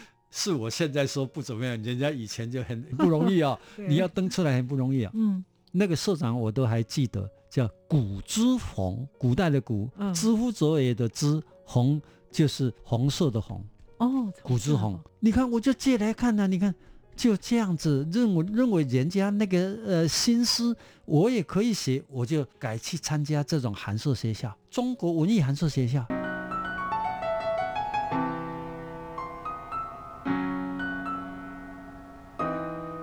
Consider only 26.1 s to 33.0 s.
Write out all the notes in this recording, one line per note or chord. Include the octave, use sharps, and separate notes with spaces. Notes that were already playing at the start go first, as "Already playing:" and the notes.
Already playing: C3 F#3 C4 D#4
F#6
E6
F#6
C#6
A5
F#5
E5
E5
F#5
G#5
G#5
C3 E3 C4 A5
C6
D#6
E6
C#3 F#3 C#4
F#6
E6
E3 C4 D#4 D#6